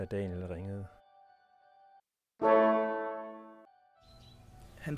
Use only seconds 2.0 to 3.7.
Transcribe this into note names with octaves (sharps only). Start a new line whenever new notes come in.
A3 E4 A4 C#5